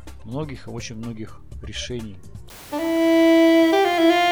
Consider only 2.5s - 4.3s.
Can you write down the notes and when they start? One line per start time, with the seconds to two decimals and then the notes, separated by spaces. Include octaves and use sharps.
2.73 D4
2.79 E4
3.73 G4
3.85 F4
3.98 E4
4.10 F4